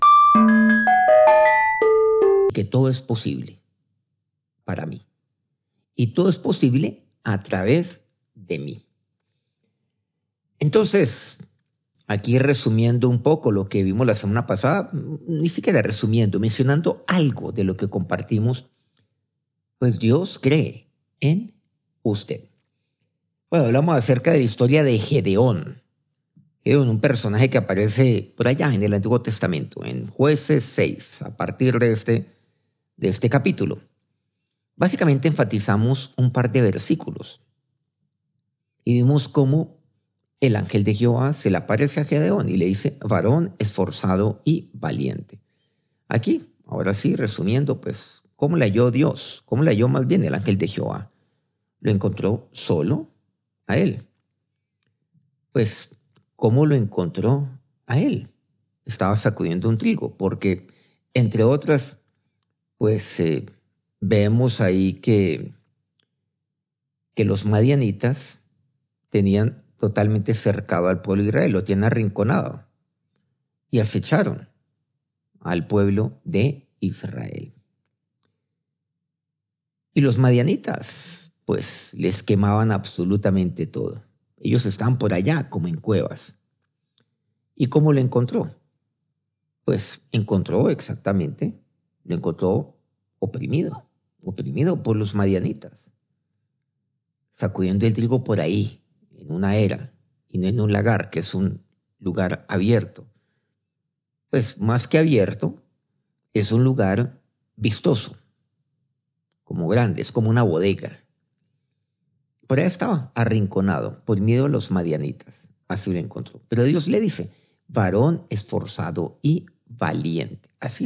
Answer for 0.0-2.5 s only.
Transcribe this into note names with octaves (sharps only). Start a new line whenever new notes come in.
D6
A3
G#6
G#6
F#5
D#5
A5
B6
A4
G4